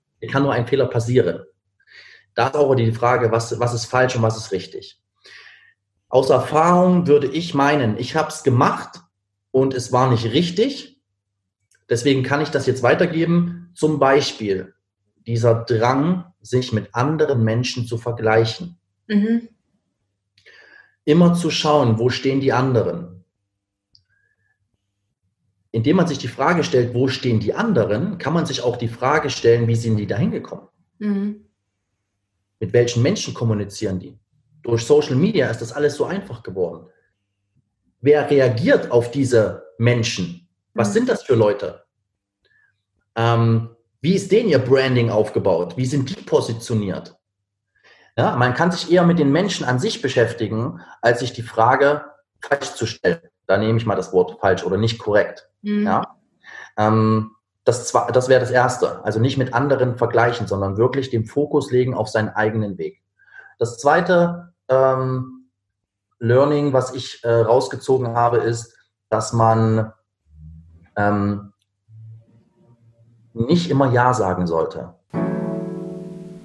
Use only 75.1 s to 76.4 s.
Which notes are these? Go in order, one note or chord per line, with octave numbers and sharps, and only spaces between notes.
E3 F#3 A3 C#4 E4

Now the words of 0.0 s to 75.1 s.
Dir kann nur ein Fehler passieren. Da ist auch die Frage, was, was ist falsch und was ist richtig. Aus Erfahrung würde ich meinen, ich habe es gemacht und es war nicht richtig. Deswegen kann ich das jetzt weitergeben. Zum Beispiel dieser Drang, sich mit anderen Menschen zu vergleichen. Mhm immer zu schauen, wo stehen die anderen. Indem man sich die Frage stellt, wo stehen die anderen, kann man sich auch die Frage stellen, wie sind die da hingekommen? Mhm. Mit welchen Menschen kommunizieren die? Durch Social Media ist das alles so einfach geworden. Wer reagiert auf diese Menschen? Was mhm. sind das für Leute? Ähm, wie ist denen ihr Branding aufgebaut? Wie sind die positioniert? Ja, man kann sich eher mit den Menschen an sich beschäftigen, als sich die Frage falsch zu stellen. Da nehme ich mal das Wort falsch oder nicht korrekt. Mhm. Ja? Ähm, das, das wäre das Erste. Also nicht mit anderen vergleichen, sondern wirklich den Fokus legen auf seinen eigenen Weg. Das zweite ähm, Learning, was ich äh, rausgezogen habe, ist, dass man ähm, nicht immer Ja sagen sollte